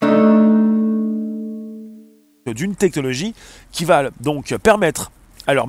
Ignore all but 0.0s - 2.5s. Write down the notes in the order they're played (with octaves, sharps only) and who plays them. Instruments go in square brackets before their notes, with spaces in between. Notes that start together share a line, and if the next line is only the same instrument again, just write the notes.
[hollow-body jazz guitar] A3 D4 D#4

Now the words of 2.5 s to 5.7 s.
d'une technologie qui va donc permettre à leur